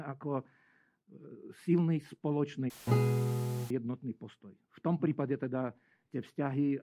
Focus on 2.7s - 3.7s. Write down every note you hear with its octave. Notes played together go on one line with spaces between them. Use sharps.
B2 G#3 G#4